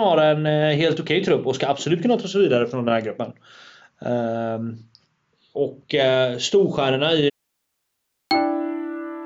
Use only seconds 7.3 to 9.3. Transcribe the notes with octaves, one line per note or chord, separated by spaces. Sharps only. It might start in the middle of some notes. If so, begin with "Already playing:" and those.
D4 E4 G5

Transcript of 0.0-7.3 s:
har en eh, helt okej trupp och ska absolut kunna ta sig vidare från den här gruppen. Eh, och eh, storstjärnorna i